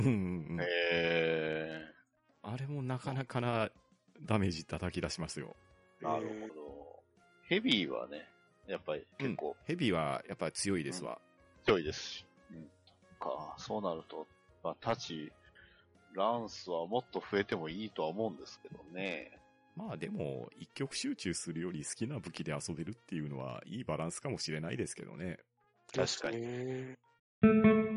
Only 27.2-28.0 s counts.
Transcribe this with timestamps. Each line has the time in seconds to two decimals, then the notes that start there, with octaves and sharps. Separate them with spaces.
27.43 A3
27.64 A3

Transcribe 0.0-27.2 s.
うん。うん。へあれもなかなかなダメージ叩き出しますよ。ー、なるほど。ヘビーはね、やっぱり結構ヘビーはやっぱり強いですわ。強いですし。うん。か、そうなると、まあ、タチ、ランスはもっと増えてもいいとは思うんですけどね。まあでも、一極集中するより好きな武器で遊べるっていうのはいいバランスかもしれないですけどね。確かにですね。